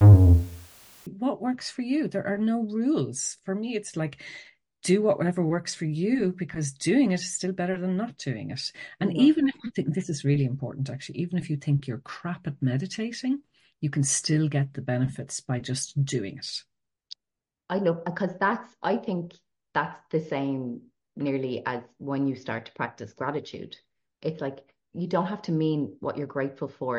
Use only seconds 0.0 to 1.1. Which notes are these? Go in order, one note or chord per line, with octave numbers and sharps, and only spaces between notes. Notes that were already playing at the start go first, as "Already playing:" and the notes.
G#2
F#2
F2